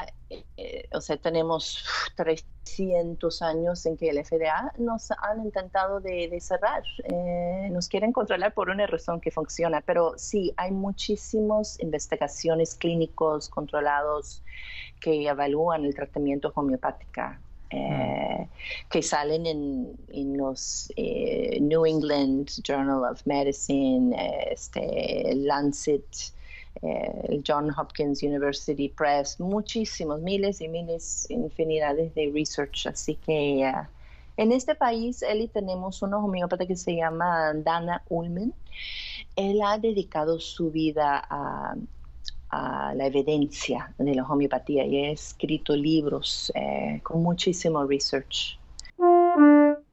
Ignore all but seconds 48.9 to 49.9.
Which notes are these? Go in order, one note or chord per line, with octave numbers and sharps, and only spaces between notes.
F4
D4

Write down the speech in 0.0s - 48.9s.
eh, o sea, tenemos 300 años en que el FDA nos han intentado de, cerrar, eh, nos quieren controlar por una razón que funciona, pero sí, hay muchísimas investigaciones clínicos controlados que evalúan el tratamiento homeopático eh, que salen en, los eh, New England Journal of Medicine, este, Lancet, eh, el John Hopkins University Press, muchísimos, miles y miles, infinidades de research. Así que en este país, Eli, tenemos una homeópata que se llama Dana Ullman. Él ha dedicado su vida a a la evidencia de la homeopatía y he escrito libros eh, con muchísimo research